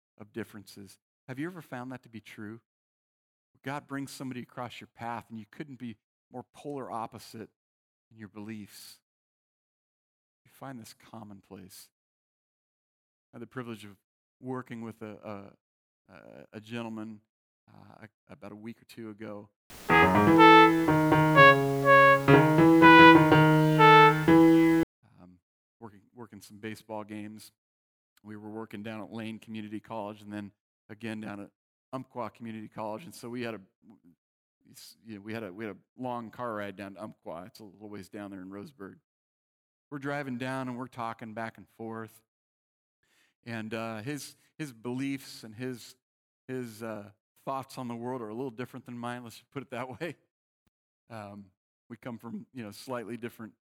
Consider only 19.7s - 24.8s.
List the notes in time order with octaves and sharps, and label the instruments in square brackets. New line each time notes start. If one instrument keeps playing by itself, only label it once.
[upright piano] E2 [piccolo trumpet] G#4
[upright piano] F#2
G#2
E3
[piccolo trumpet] A4
[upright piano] D#3
D#3
[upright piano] C#3 [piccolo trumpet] C#5
[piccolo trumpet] C#5
[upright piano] C#3
D#3
E3
[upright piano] E3 [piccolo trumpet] B4
[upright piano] E3
D#3
D#3
[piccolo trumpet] A4
[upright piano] E3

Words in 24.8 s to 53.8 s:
um, working, working some baseball games. We were working down at Lane Community College and then again down at Umpqua Community College, and so we had a you know, we had a we had a long car ride down to Umpqua. It's a little ways down there in Roseburg. We're driving down and we're talking back and forth, and uh, his his beliefs and his his uh, thoughts on the world are a little different than mine. Let's put it that way. Um, we come from you know slightly different